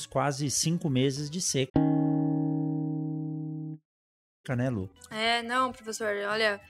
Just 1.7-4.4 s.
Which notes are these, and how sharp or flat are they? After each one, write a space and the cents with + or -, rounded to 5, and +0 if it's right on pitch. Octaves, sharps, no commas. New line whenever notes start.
D#3 +0 C#4 +0